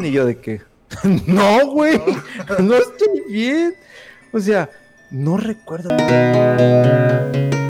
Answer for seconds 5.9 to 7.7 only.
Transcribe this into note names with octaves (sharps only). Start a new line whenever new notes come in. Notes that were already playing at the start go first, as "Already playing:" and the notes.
Already playing: D#3 B3
A#4
B2 B4
G#3
B2
C#3
C#3
C#3
A#4